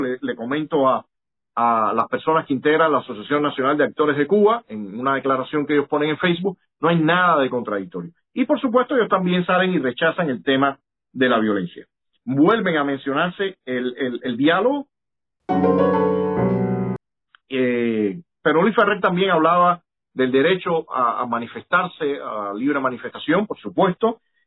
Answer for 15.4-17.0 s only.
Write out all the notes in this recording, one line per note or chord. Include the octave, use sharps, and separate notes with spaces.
F#2 D3 F#3 F#4
A#4 C5
B4 C#5
A4 B4
C2 B2 F#3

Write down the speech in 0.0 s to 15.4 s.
Le, comento a, a las personas que integran la Asociación Nacional de Actores de Cuba, en una declaración que ellos ponen en Facebook, no hay nada de contradictorio. Y por supuesto ellos también salen y rechazan el tema de la violencia. Vuelven a mencionarse el, el, diálogo,